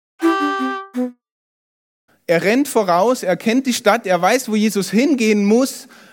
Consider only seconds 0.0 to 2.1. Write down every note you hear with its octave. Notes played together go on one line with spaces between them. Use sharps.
E4 G4
D4
C4
B3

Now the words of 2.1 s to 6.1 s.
er rennt voraus, er kennt die Stadt, er weiß, wo Jesus hingehen muss,